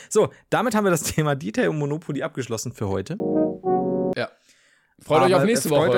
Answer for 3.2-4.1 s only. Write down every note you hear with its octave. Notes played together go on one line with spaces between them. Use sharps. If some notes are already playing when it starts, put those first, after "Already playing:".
Already playing: G#2 D#3 F#3 A#3
D#4
D#2 C#3 F#3 B3 F#4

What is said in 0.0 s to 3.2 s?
So, damit haben wir das Thema Detail und Monopoly abgeschlossen für heute.